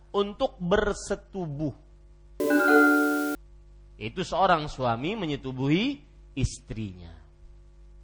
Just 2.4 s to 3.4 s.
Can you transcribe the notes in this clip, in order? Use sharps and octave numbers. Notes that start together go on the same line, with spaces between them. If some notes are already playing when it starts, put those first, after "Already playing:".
Already playing: D4 F#4 A4 D5
D4 F#6
F6
A4 F#5 F#6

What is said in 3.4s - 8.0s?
yaitu seorang suami menyetubuhi istrinya.